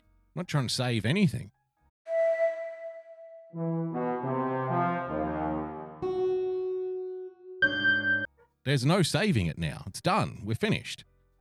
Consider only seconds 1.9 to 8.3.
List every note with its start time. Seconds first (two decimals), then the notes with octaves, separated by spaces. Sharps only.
2.08 E5
3.53 E3
3.91 B2
4.23 C3
4.67 F3
5.07 D#2
6.02 F#4
7.62 G#2 D4 C#5 G6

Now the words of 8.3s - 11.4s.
There's no saving it now. It's done. We're finished.